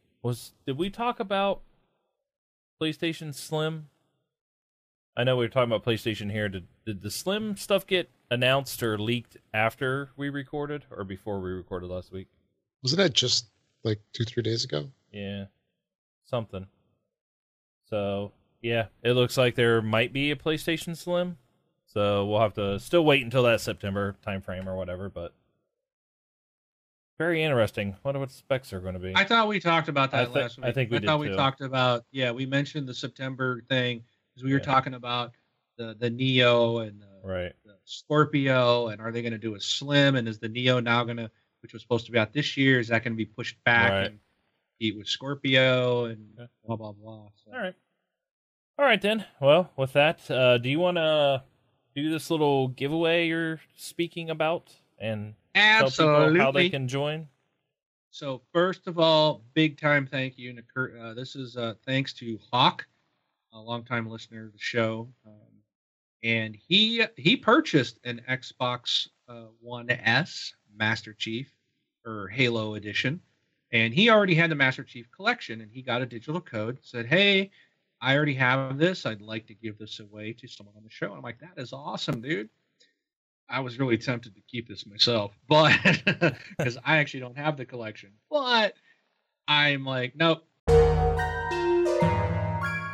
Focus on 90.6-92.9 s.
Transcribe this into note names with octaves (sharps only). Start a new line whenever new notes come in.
G#1 E2 D#3 A#4 F#5
A#5 B5 F#6 G6 A#6
F4 A#5 E7
B4 C5 D5 D#5
F2 G#2 E3 D#5 A#5 C7
C#6 F6 G#6 D7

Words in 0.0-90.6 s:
Was did we talk about PlayStation Slim? I know we were talking about PlayStation here. Did did the Slim stuff get announced or leaked after we recorded or before we recorded last week? Wasn't that just like two, three days ago? Yeah, something. So yeah, it looks like there might be a PlayStation Slim. So we'll have to still wait until that September timeframe or whatever. But very interesting. Wonder what specs are going to be. I thought we talked about that I thi- last week. I think we I thought we too. talked about yeah. We mentioned the September thing because we were Yeah. talking about the the Neo and the, right. the Scorpio and are they going to do a Slim and is the Neo now going to which was supposed to be out this year is that going to be pushed back Right. and eat with Scorpio and Yeah. blah blah blah. So, All right. All right then. Well, with that, uh, do you want to do this little giveaway you're speaking about and tell Absolutely. how they can join? So first of all, big time thank you to Kurt. Uh, this is uh, thanks to Hawk, a longtime listener of the show, um, and he he purchased an Xbox uh, One S Master Chief or Halo Edition, and he already had the Master Chief collection, and he got a digital code. Said, "Hey, I already have this. I'd like to give this away to someone on the show." And I'm like, "That is awesome, dude." I was really tempted to keep this myself, but because I actually don't have the collection. But I'm like, nope.